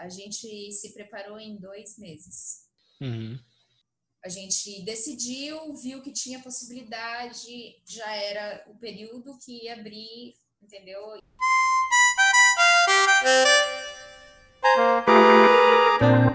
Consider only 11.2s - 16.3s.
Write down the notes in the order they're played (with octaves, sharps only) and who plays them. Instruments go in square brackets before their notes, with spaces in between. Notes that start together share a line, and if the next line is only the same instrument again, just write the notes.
[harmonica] C6
B5
G5
B5
F5
G4
G5
C4
D5
[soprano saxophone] C5 [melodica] G#5 A#5
[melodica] A#3
[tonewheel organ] A3 F4 G4 [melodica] G#4 A#5 D6 [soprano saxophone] B4
[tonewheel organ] A#4
[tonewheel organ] A#2 C4 [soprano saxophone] D4